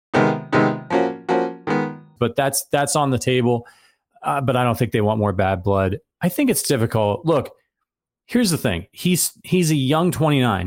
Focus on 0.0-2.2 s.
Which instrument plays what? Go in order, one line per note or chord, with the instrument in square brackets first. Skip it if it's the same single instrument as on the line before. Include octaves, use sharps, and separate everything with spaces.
[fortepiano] C3 D#3 G#3 B3 D#4
C3 D#3 G#3 B3 D#4
F3 A#3 C#4 F#4
F3 A#3 C#4 F#4
D#3 G#3 B3